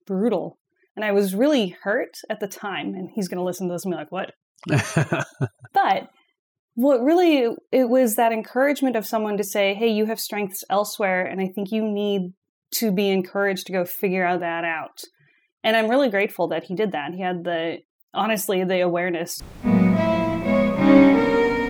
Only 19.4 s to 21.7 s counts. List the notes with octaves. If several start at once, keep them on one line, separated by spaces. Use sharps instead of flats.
A2 F#3 G#3 A#3 B3
F3 E4
G#3 B3 C#5
D3 G3 C#4 D#4
B3 A#4